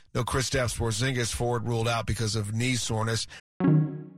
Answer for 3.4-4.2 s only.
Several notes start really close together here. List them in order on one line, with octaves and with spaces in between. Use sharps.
F#3 C#4 D#3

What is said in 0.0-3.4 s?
No Kristaps Porzingis forward ruled out because of knee soreness.